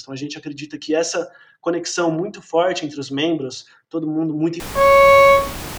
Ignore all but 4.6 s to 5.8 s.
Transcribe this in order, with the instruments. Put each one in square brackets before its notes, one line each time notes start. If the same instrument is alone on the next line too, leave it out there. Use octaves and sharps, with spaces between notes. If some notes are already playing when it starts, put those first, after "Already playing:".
[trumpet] C#5